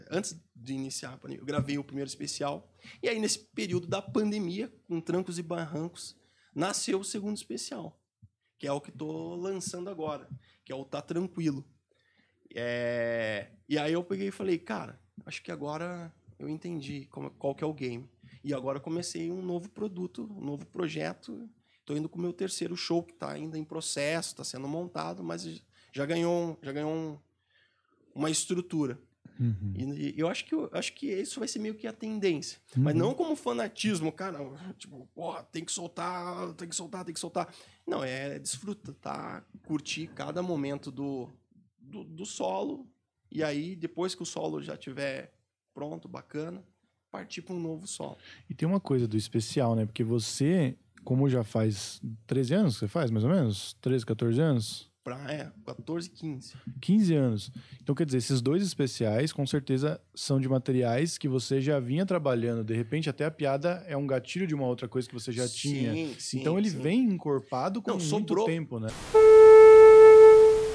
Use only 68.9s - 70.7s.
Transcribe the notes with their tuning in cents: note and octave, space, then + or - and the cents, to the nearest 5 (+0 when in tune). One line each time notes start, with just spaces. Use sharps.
A4 -10